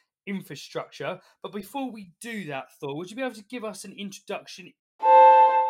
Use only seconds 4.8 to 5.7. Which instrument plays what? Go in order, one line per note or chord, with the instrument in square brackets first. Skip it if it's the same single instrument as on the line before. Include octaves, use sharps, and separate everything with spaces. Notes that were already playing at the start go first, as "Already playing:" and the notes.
[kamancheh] C5 A5